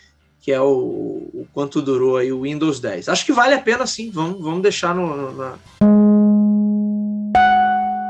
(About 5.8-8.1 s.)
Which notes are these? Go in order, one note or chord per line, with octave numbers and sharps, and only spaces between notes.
G#3
F#5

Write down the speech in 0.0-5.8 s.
que é o, o, quanto durou aí o Windows 10. Acho que vale a pena sim, vamos, vamos deixar no, na,